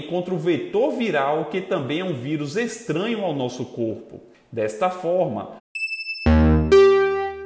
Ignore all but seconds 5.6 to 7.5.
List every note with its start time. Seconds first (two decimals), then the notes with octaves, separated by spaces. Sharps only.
5.75 E7
6.26 D#2
6.72 G4